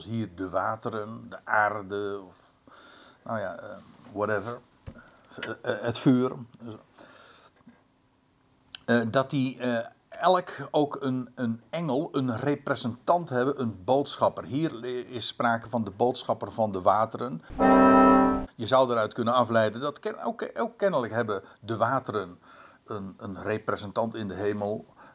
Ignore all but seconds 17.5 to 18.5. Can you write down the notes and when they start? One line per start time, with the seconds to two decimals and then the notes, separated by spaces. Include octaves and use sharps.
17.59 D#2 A2 D3 D#3 G3 C4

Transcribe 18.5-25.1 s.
Je zou eruit kunnen afleiden dat ook, kennelijk hebben de wateren een, een representant in de hemel,